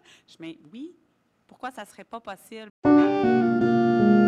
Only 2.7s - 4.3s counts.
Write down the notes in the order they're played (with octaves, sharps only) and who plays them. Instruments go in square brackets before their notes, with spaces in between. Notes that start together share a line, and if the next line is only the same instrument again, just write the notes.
[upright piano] D4 [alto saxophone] F#4
[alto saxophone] G4
[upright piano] A#3 [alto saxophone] F#4
[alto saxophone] F4
[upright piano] A#3 [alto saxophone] F4
[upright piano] G#3